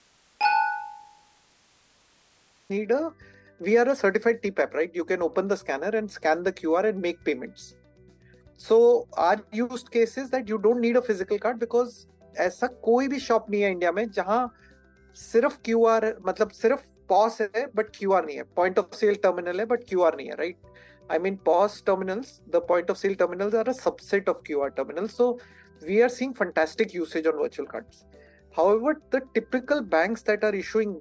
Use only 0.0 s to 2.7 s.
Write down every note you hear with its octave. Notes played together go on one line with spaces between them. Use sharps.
G#5 A5 F#6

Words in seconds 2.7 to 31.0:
need a we are a certified TPAP, right? You can open the scanner and scan the QR and make payments. So our use case is that you don't need a physical card because ऐसा कोई भी shop नहीं है India में जहाँ सिर्फ़ Q R मतलब सिर्फ़ पॉस है बट क्यू आर नहीं है। पॉइंट ऑफ़ सेल टर्मिनल है बट क्यू आर नहीं है right I mean POS terminals the point of sale terminals are a subset of Q R terminal so we are seeing fantastic usage on virtual cards however the typical bank that are issuing